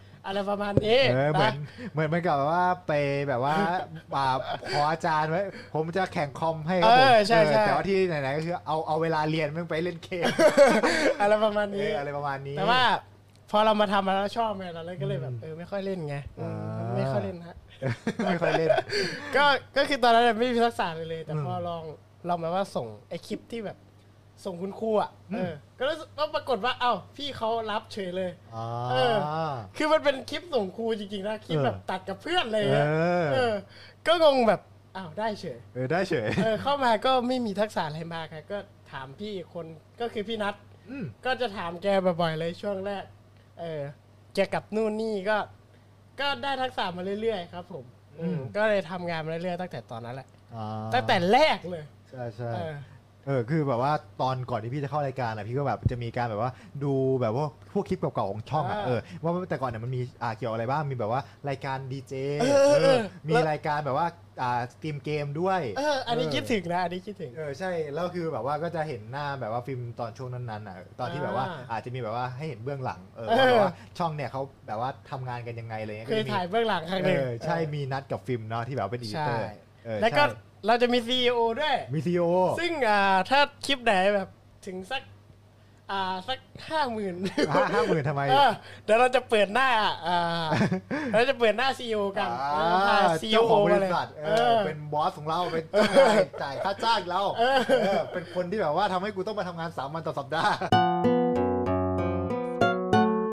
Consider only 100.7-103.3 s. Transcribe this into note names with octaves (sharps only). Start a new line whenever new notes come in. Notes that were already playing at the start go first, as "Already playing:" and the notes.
F3 F#5
B3
F#2
F#2
F3
B3
F#3 F5
A3 F#5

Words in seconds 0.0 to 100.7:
อะไรประมาณนี้เออเหมือนนะเหมือนเหมือนกับว่าไปแบบว่าอ่าขออาจารย์ไว้ผมจะแข่งคอมให้คเอรับผมอใช่ใช่เออแต่ว่าที่ไหนๆก็คือเอาเอาเวลาเรียนมึงไปเล่นเกมอะไรประมาณเอนี้ออะไรประมาณนี้ แต่ว่าพอเรามาทำมาแล้วชอบไงเราเลยก็เลยแบบเออไม่ค่อยเล่นไงอืมอ่าไม่ค่อยเล่นฮะไม่ค่อยเล่นก็ก็คือตอนนั้นไม่มีทักษะเลยเลย แต่อืมพอลองลองแบบว่าส่งไอคลิปที่แบบส่งคุณครูอะอืมเออก็รู้สึกก็ปรากฏว่าเอ้าพี่เขารับเฉยเลยอ๋อเออคือมันเป็นคลิปส่งครูจริงๆนะคลิปเออแบบตัดกับเพื่อนเลยเออะอเออก็งงแบบอ้าวได้เฉยเออได้เฉยเออเข้ามาก็ไม่มีทักษะอะไรมากครับก็ถามพี่คนก็คือพี่นัทอืมก็จะถามแกบ่อยๆเลยช่วงแรกเออแกกับนู่นนี่ก็ก็ได้ทักษะมาเรื่อยๆครับผมอืมก็เลยทำงานมาเรื่อยๆตั้งแต่ตอนนั้นแหละอ่าตั้งแต่แรกเลย ใช่ใช่ เออเออคือแบบว่าตอนก่อนที่พี่จะเข้ารายการอะพี่ก็แบบจะมีการแบบว่าดูแบบว่าพวกคลิปเก่าๆของช่องอะอ่าเออว่าแต่ก่อนเนี่ยมันมีอ่าเกี่ยวอะไรบ้างมีแบบว่ารายการดีเจเออเออเออมีรายการแบบว่าอ่าสตรีมเกมด้วยเอออันนี้คิดถึงนะอันนี้คิดถึง เออใช่แล้วคือแบบว่าก็จะเห็นหน้าแบบว่าฟิล์มตอนช่วงนั้นๆอะตอนที่แบบว่าอ่าอาจจะมีแบบว่าให้เห็นเบื้องหลังเออเออว่าแบบว่าช่องเนี่ยเขาแบบว่าทำงานกันยังไงอะไรเงี้ยเคก็ยจะมีถ่ายเบื้องหลังครั้งหเอนึ่ง อใช่มีนัดกับฟิล์มเนาะที่แบบว่าเป็นอีดิใช่เตอร์เออแล้วก็ใช่เราจะมีซีอด้วย มีซีโอซึ่งอ่าถ้าคลิปไหนแบบถึงสักอ่าสักห้าหมื่นห้าห้าหมื่นทำไมเออเดี๋ยวเราจะเปิดหน้าอ่าเราจะเปิดหน้าซีอกันอ่าถ่ายซีเจ้าอของบมาริเลยษัทเอเอออเป็นบอสของเราเป็นเจ้านายจ่ายค่าจ้างเราเออเออเป็นคนที่แบบว่าทำให้กูต้องมาทำงานสามวันต่อสัปดาห์